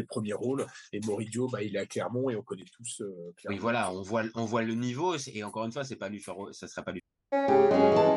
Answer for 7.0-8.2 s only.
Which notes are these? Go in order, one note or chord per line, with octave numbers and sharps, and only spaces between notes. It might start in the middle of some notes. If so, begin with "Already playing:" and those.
C#4
C#3 G4
F#3 G#3 C#4
E3 A5